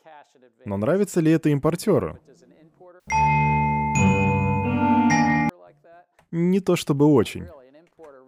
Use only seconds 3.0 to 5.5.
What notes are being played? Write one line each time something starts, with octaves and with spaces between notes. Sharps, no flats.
D2 A5 C7
C#2 G2 B4 D#7
A#3 B3 D4
D#2 G#5 A#6 C7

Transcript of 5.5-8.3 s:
Не то чтобы очень.